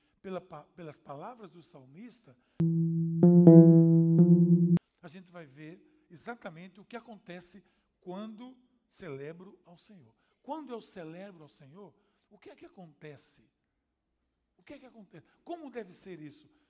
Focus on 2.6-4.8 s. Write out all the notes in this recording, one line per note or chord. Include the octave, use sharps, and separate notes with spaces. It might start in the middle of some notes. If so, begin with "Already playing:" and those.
Already playing: E3
F3
E3
F3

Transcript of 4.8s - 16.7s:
a gente vai ver exatamente o que acontece quando celebro ao Senhor. Quando eu celebro ao Senhor, o que é que acontece? O que é que acontece? Como deve ser isso?